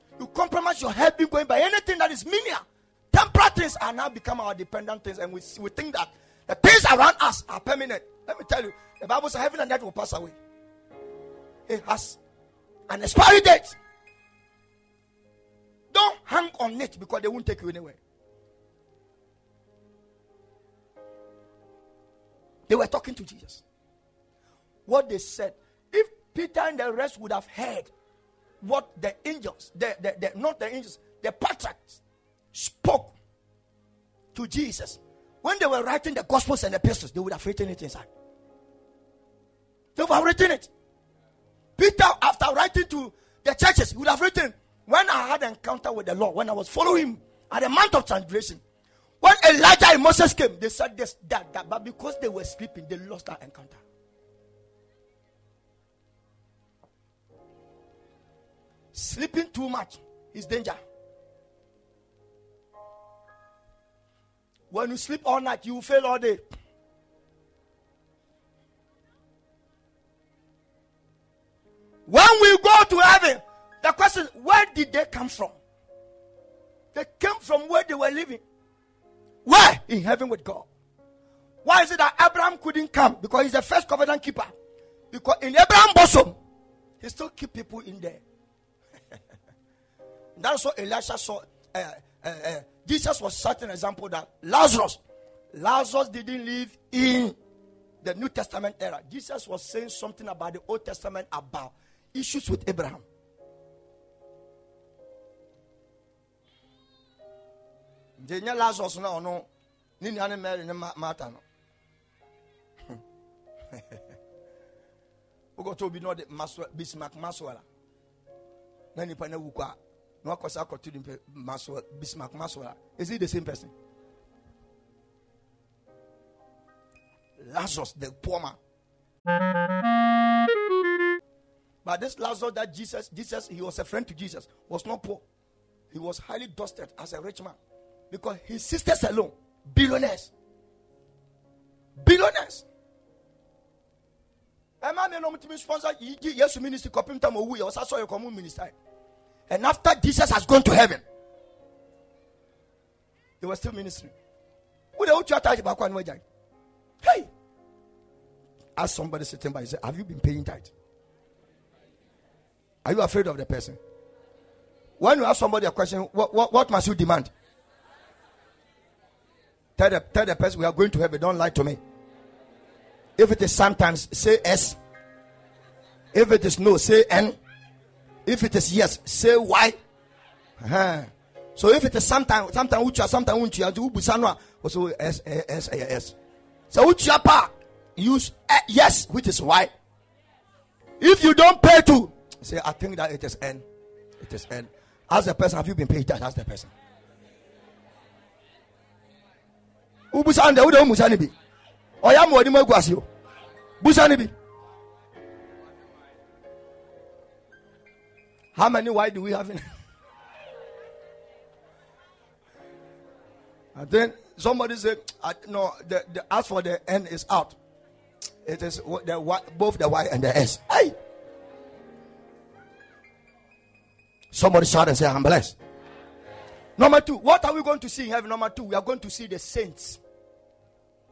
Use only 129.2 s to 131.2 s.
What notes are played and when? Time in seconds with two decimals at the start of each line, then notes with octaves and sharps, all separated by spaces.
129.27 F3
129.40 F#3
129.54 F3
129.68 F#3
129.83 A#3
130.47 A#4
130.55 G#4
130.69 F#4
130.83 F4
130.98 F4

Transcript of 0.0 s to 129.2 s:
You compromise your heaven going by anything that is menial. Temporal things are now become our dependent things, and we, we think that the things around us are permanent. Let me tell you, the Bible says heaven and earth will pass away. It has an expiry date. Don't hang on it because they won't take you anywhere. They were talking to Jesus. What they said, if Peter and the rest would have heard what the angels, the, the, the not the angels, the patriarchs spoke to Jesus when they were writing the gospels and the epistles, they would have written it inside. They would have written it. Peter, after writing to the churches, he would have written, When I had an encounter with the Lord, when I was following him at the Mount of Transgression, when Elijah and Moses came, they said this, that, that, but because they were sleeping, they lost that encounter. Sleeping too much is danger. When you sleep all night, you will fail all day. When we go to heaven, the question where did they come from? They came from where they were living. Where? In heaven with God. Why is it that Abraham couldn't come? Because he's the first covenant keeper. Because in Abraham's bosom, he still keep people in there. That's what Elisha saw. Uh, uh, uh, Jesus was such an example that Lazarus, Lazarus didn't live in the New Testament era. Jesus was saying something about the Old Testament about issues with Abraham. lazarus na ɔno ne nua ne mary ne martha no wokɔtɔ obi na ɔde bismark maswell a na nipa na a na wakɔ sɛ akɔto nipa maswell bismark maswell a is it the same person? Lazarus the poor man.